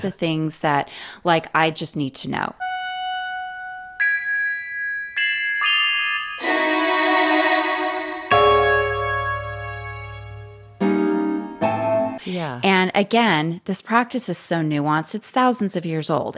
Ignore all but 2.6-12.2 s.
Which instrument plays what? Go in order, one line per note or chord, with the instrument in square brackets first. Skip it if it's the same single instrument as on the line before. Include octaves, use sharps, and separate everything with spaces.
[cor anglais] F#5
[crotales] G#6 B6 D7
G#6 A6 C7 E7 F#7
D6 D#6 A6 D#7 F7 G7
[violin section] D#4 E4 F#4 B6
[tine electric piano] C2 G#2 E6 [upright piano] G#4 D5 F5 [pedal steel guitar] C#5
[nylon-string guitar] G3 A#3 C#4 D#4
A2 A3 C4 G#5 A5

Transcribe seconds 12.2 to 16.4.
Yeah. And again, this practice is so nuanced. It's thousands of years old.